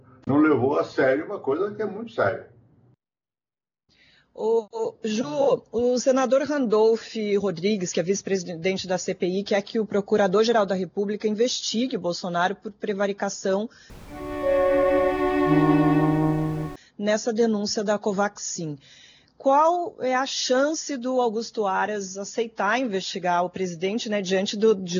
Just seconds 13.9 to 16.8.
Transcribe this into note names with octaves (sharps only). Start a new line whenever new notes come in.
D4 F#4
C#5
D#3